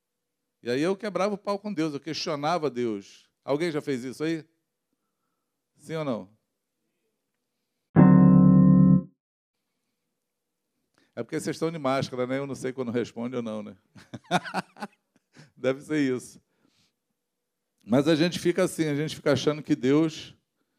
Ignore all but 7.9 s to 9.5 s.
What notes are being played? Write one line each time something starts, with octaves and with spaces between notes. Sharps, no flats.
D#2 D3 F#3 C4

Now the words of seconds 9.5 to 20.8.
É porque vocês estão de máscara, né? Eu não sei quando responde ou não, né? Deve ser isso. Mas a gente fica assim, a gente fica achando que Deus